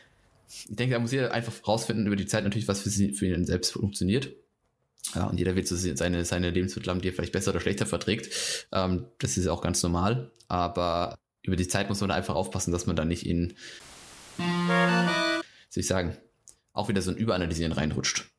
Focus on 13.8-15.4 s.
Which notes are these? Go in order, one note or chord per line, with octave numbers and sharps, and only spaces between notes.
F3
A#4 C#5 F5
A#3 A5 F#6
E4 D#5 D6 F#6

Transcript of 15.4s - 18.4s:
soll ich sagen, auch wieder so ein Überanalysieren reinrutscht.